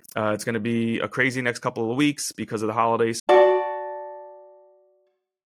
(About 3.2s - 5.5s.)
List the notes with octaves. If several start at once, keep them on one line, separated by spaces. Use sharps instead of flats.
F#4 D5 A5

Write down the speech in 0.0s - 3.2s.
uh, it's going to be a crazy next couple of weeks because of the holidays.